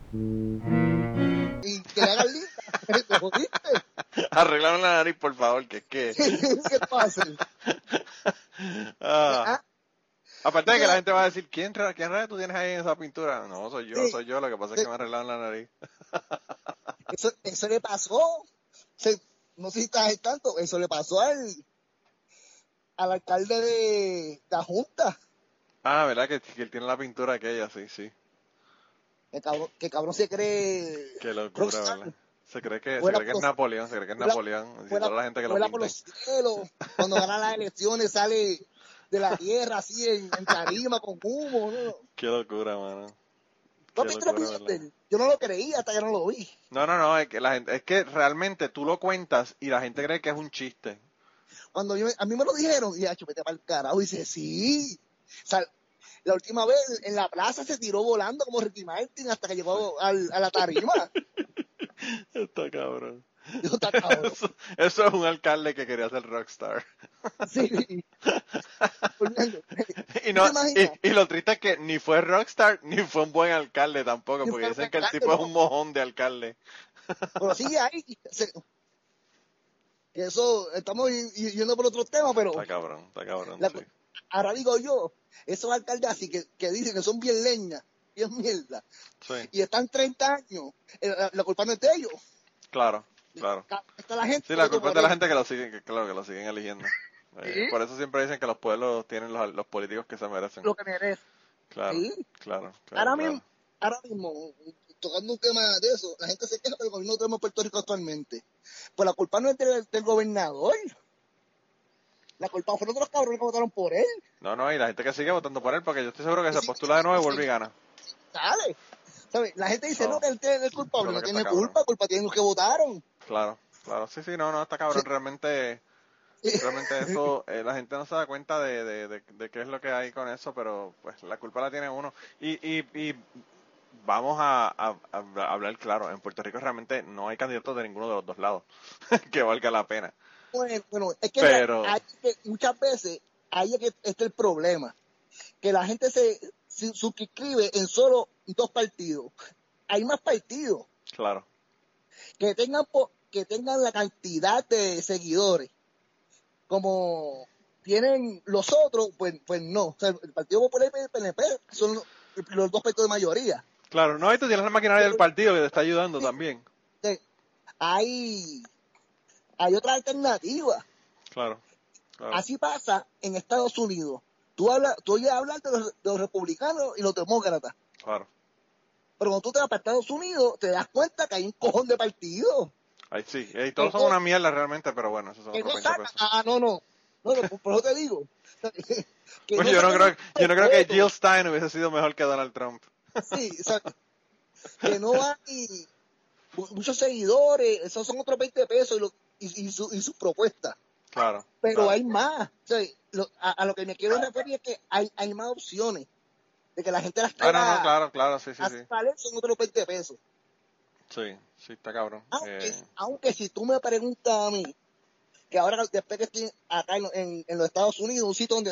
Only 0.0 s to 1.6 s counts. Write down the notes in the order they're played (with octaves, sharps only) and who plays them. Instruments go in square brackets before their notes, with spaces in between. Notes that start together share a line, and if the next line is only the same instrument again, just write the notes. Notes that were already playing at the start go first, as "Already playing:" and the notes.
[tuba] A2
[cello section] A#2 [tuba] E3
[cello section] B2 C#4 [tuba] F3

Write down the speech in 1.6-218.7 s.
Y que le hagan linda, te jodiste. Arreglar la nariz, por favor, que es que... ¿Qué pasa? Ah. Aparte de que la gente va a decir, ¿quién, quién rayos tú tienes ahí en esa pintura? No, soy yo, Sí. soy yo, lo que pasa es que me arreglaron la nariz. Eso, eso le pasó. Se- no sé si estás tanto, eso le pasó al, al alcalde de la Junta. Ah, ¿verdad? Que, que él tiene la pintura aquella, sí, sí. Que cabrón, que cabrón se cree. Qué locura, rockstar. ¿verdad? Se cree que, se cree que es Napoleón, se cree que es Napoleón. Toda la gente que lo por los cielos. Cuando gana las elecciones sale de la tierra así en, en tarima con humo. ¿no? Qué locura, mano. Yo no lo creía hasta que no lo vi. No, no, no, es que la gente, es que realmente tú lo cuentas y la gente cree que es un chiste. Cuando yo, a mí me lo dijeron, y vete para el carajo. Y dice, sí. O sea, la última vez en la plaza se tiró volando como Ricky Martin hasta que llegó al- a la tarima. Está cabrón. Yo, "Está cabrón". Eso, eso es un alcalde que quería ser rockstar. Sí. Y, no, y, y lo triste es que ni fue rockstar ni fue un buen alcalde tampoco, porque dicen que el tipo es un mojón de alcalde. Pero sigue ahí. Se- que eso, estamos yendo por otro tema, pero Está cabrón, está cabrón. la- sí. ahora digo yo, esos alcaldes así que, que dicen que son bien leña, bien mierda, Sí, y están 30 años, eh, la, la culpa no es de ellos. claro, claro. Está la gente. Sí, la culpa es de la gente que lo siguen, que, claro, que lo siguen eligiendo. Eh, Sí. Por eso siempre dicen que los pueblos tienen los, los políticos que se merecen. Lo que merece. Claro, Sí. claro, claro. ahora, claro. mismo, ahora mismo, tocando un tema de eso, la gente se queja del gobierno que tenemos en Puerto Rico actualmente. Pues la culpa no es del, del gobernador. La culpa fueron de los cabrones que votaron por él. No, no, y la gente que sigue votando por él, porque yo estoy seguro que se Sí, postula de nuevo y vuelve y gana. ¿Sabes? La gente dice, No. no, que él tiene el culpable, es no tiene cabrón. culpa, culpa tienen los que votaron. Claro, claro. Sí, sí, no, no, está cabrón. Realmente, realmente eso, eh, la gente no se da cuenta de, de, de, de qué es lo que hay con eso, pero pues la culpa la tiene uno. Y, y, y vamos a, a- a hablar claro, en Puerto Rico realmente no hay candidatos de ninguno de los dos lados que valga la pena. Bueno, bueno, es que, Pero- hay que muchas veces ahí es que está el problema. Que la gente se, se suscribe en solo dos partidos. Hay más partidos Claro, que tengan po- que tengan la cantidad de seguidores como tienen los otros, pues, pues no. O sea, el Partido Popular y el PNP son los, los dos partidos de mayoría. claro. No, y tú tienes la maquinaria del partido que te está ayudando también. Hay, hay otra alternativa. Claro, claro. Así pasa en Estados Unidos. Tú hablas, tú oyes hablar de los, de los republicanos y los demócratas. Claro. Pero cuando tú te vas para Estados Unidos, te das cuenta que hay un cojón de partidos. Ahí sí, y todos son una mierda realmente, pero bueno, eso son otros no 20 sacan. pesos. Ah, no, no. No, no, por, eso te digo. Que Bueno, yo no creo, yo no creo que. Jill Stein hubiese sido mejor que Donald Trump. Sí, o sea, que no hay mu- muchos seguidores, esos son otros 20 pesos y, lo- y, y, su, y sus propuestas. Claro. Pero claro. hay más. O sea, lo- a, a lo que me quiero referir es que hay, hay más opciones. De que la gente las Ah, quiera no, no, claro, claro, sí, sí, sí. son otros 20 pesos. Sí, sí, está cabrón. Aunque, Eh, aunque si tú me preguntas a mí, que ahora después que estoy acá en, en- en los Estados Unidos, un sitio donde